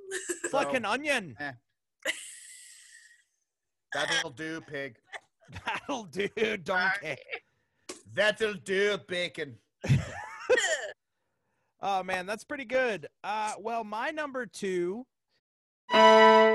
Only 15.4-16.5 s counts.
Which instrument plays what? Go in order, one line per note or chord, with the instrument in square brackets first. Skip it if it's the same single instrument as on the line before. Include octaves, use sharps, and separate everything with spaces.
[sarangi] A3 [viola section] B5